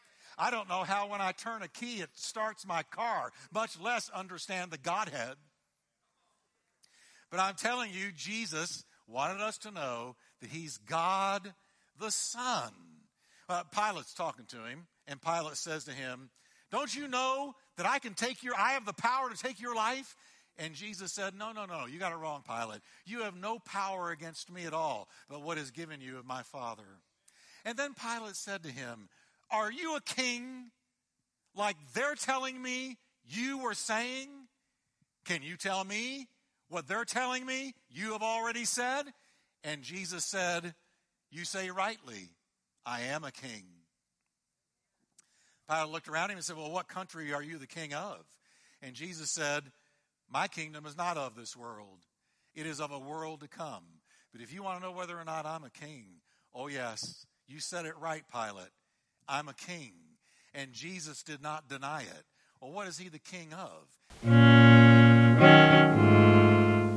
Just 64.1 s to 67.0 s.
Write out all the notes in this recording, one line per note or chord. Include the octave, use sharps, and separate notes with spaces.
A#2 C#4
D#3 F#3 C#4
G#2 A3 F4